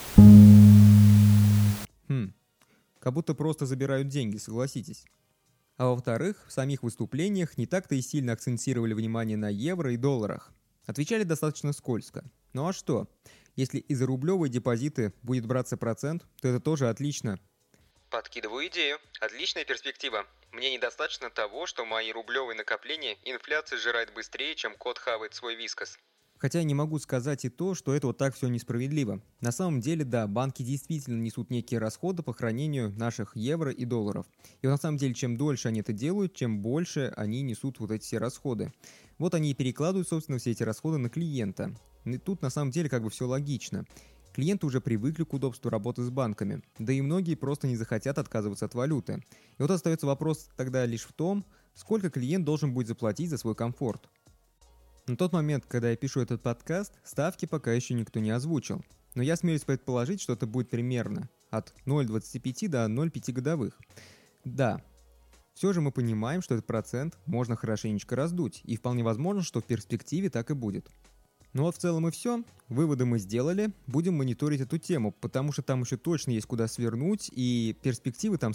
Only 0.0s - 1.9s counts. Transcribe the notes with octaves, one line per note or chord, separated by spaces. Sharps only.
G#2 G#3